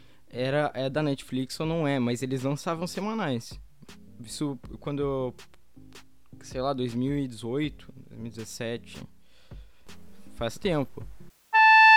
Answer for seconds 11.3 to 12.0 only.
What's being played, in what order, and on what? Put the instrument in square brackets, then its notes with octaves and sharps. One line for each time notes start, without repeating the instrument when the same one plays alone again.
[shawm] A5